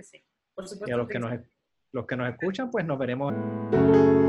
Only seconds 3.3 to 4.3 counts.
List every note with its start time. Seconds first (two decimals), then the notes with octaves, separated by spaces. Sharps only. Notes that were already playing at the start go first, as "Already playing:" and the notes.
Already playing: A2 G#3 B3
3.72 F#2 C#3 F#3 A3 F#4
3.88 A4
3.94 G#4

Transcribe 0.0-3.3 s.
sí. Por supuesto y a los que, nos, los que nos escuchan, pues nos veremos